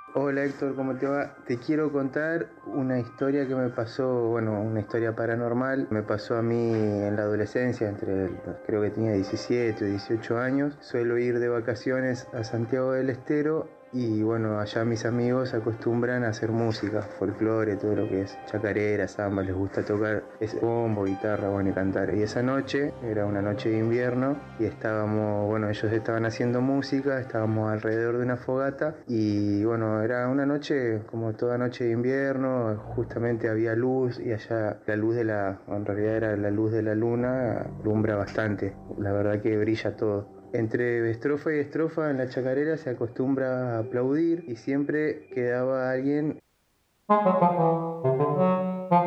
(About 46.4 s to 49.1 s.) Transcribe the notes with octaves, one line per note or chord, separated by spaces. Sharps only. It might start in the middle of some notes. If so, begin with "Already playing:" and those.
G#3
F#3
F3
E3
C3
D3
F#3
F3